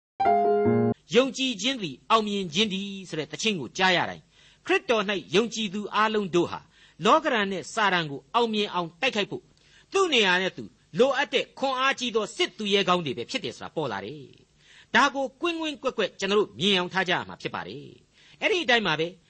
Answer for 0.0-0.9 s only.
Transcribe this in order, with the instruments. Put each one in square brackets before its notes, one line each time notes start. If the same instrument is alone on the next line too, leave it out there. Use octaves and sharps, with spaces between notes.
[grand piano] G5
G#3 F5
G#3
A#2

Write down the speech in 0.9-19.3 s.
ယုံကြည်ခြင်းသည်အောင်မြင်ခြင်းသည်ဆိုတဲ့တခြင်းကိုကြားရတိုင်းခရစ်တော်၌ယုံကြည်သူအလုံးတို့ဟာလောကရန်နဲ့စာရန်ကိုအောင်မြင်အောင်တိုက်ခိုက်ဖို့သူ့နေရာနဲ့သူလိုအပ်တဲ့ခွန်အားကြီးသောစစ်သူရဲကောင်းတွေပဲဖြစ်တယ်ဆိုတာပေါ်လာတယ်။ဒါကိုကွင်းကွင်းကွက်ကွက်ကျွန်တော်တို့မြင်အောင်ထားကြရမှာဖြစ်ပါတယ်။အဲ့ဒီအတိုင်းပါပဲ